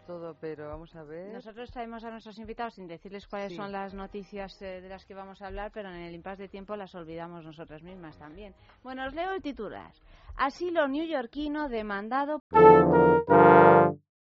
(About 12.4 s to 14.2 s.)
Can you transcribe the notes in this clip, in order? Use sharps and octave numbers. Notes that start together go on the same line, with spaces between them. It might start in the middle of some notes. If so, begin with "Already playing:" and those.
E2 D3 F3 A4
A#4
G2 D3 F3 A#4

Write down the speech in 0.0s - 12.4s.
todo, pero vamos a ver. Nosotros traemos a nuestros invitados sin decirles cuáles Sí. son las noticias eh, de las que vamos a hablar, pero en el impasse de tiempo las olvidamos nosotras mismas también. Bueno, os leo el titular. Asilo neoyorquino demandado